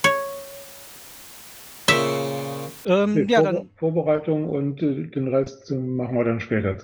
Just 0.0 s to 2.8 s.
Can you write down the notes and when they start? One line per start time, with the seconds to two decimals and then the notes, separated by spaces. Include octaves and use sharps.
0.04 C#5
1.88 A#2 C#3 C5 E5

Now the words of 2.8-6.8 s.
Ähm, nee, ja, Vor dann, Vorbereitung und äh, den Rest machen wir dann später.